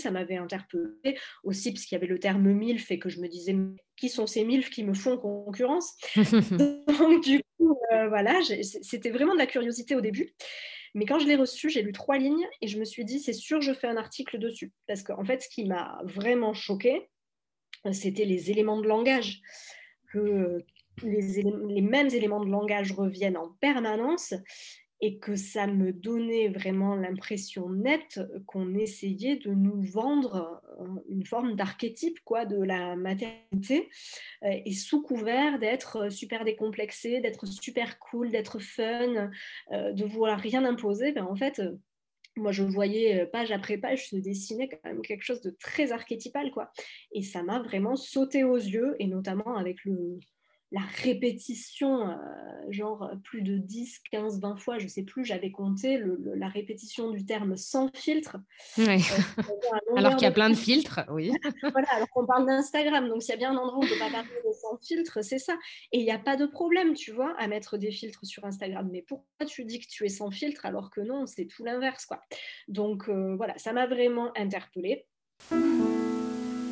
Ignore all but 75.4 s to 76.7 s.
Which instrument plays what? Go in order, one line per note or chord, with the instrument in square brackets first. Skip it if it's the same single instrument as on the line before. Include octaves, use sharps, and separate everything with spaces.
[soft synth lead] B3 [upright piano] E4
[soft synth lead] C#4
B3
[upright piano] A3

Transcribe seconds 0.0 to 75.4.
Ça m'avait interpellé aussi parce qu'il y avait le terme MILF et que je me disais qui sont ces MILF qui me font concurrence? donc, du coup, euh, voilà, c'était vraiment de la curiosité au début. Mais quand je l'ai reçu, j'ai lu trois lignes et je me suis dit, c'est sûr, je fais un article dessus. Parce qu'en fait, ce qui m'a vraiment choqué, c'était les éléments de langage. Que les, mêmes éléments de langage reviennent en permanence et que ça me donnait vraiment l'impression nette qu'on essayait de nous vendre euh, une forme d'archétype quoi de la maternité euh, et sous couvert d'être super décomplexé, d'être super cool, d'être fun, euh, de vouloir rien imposer, ben en fait moi je voyais page après page se dessiner quand même quelque chose de très archétypal quoi. Et ça m'a vraiment sauté aux yeux et notamment avec le la répétition, euh, genre plus de 10, 15, 20 fois, je ne sais plus, j'avais compté la répétition du terme sans filtre. Euh, alors qu'il y a plein de filtres, oui. voilà, alors qu'on parle d'Instagram, donc s'il y a bien un endroit où on ne peut pas parler de sans filtre, c'est ça. Et il n'y a pas de problème, tu vois, à mettre des filtres sur Instagram. Mais pourquoi tu dis que tu es sans filtre alors que non, c'est tout l'inverse, quoi. Donc euh, voilà, ça m'a vraiment interpellée.